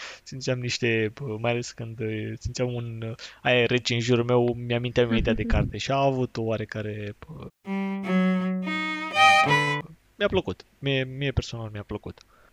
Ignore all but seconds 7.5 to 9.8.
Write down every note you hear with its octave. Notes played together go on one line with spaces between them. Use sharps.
G3
F#3
D#4
D#5 G5
D3 B4